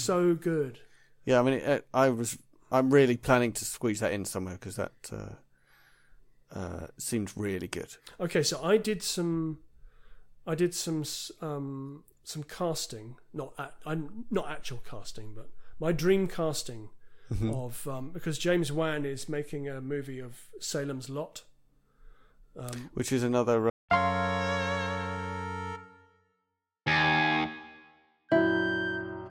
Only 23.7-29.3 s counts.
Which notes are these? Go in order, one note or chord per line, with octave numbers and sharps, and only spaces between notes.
F#2 A4 A#4 C#5 F5 C6
D#2 G#5
A#1 F#2 F#3 E4 G6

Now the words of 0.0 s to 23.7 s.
So good. Yeah. I mean, it, I was I'm really planning to squeeze that in somewhere because that uh, uh, seemed really good. Okay, so I did some, I did some um, some casting, not at, I'm not actual casting, but my dream casting Mm-hmm. of um, because James Wan is making a movie of Salem's Lot, um, Which is another